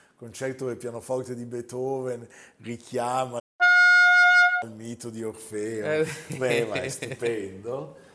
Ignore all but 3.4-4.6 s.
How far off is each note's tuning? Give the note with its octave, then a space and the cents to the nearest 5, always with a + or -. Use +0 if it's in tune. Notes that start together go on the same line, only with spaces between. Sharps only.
F5 +45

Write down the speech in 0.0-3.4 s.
concerto del pianoforte di Beethoven richiama